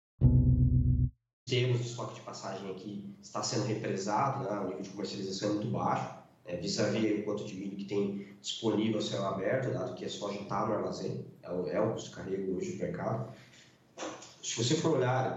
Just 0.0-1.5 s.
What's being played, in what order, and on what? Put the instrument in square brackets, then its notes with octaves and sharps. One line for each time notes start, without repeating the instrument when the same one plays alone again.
[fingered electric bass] F1 C2 B2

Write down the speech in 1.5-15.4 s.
temos de estoque de passagem aqui está sendo represado, né? o nível de comercialização é muito baixo, é, vis-à-vis o quanto de milho que tem disponível a céu aberto, dado que a soja está no armazém, é o, é o custo carrego hoje do mercado. se você for olhar